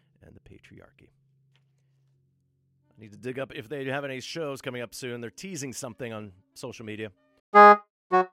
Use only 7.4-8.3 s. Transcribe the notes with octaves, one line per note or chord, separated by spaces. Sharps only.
G#3 G#4
F#3 F#4